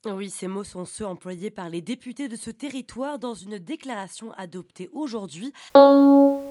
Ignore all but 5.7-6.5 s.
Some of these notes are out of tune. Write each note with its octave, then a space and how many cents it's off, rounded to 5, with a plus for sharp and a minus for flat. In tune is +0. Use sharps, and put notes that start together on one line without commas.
C#4 +10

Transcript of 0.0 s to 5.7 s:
Oui, ces mots sont ceux employés par les députés de ce territoire dans une déclaration adoptée aujourd'hui